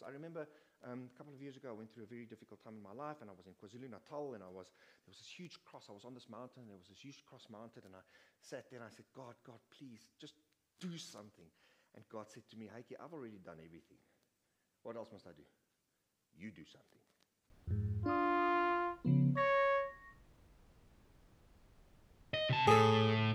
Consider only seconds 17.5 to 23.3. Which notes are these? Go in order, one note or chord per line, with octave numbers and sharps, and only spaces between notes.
F2 G#2
D4 F4 D#6
C#3 F3 B3
C#5 C#6 A#6
D#5
C3 A5
A2 G#4 A4